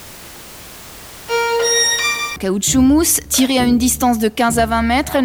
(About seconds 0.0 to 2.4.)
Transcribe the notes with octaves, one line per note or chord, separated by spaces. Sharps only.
A#4
A#6
D6